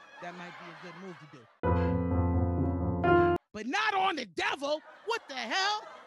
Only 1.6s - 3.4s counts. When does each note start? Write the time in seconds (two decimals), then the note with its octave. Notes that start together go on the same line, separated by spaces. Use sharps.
1.63 F2 B4
1.88 F2
2.11 F2
2.34 F2
2.58 C#3
2.80 F2
3.04 D#3 F4